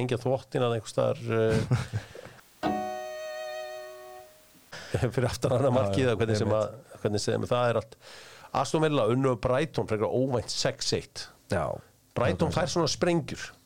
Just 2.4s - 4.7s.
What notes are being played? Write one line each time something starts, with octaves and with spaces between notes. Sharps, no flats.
C#2 G2 D#4 F#4 D#5